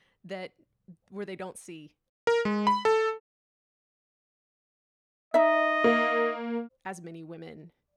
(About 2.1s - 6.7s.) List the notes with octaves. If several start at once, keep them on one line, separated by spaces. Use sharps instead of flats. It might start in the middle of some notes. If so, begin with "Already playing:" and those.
A#4
G#3
B5
A4
D#4 D#5 E5
A#3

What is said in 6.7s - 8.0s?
as many women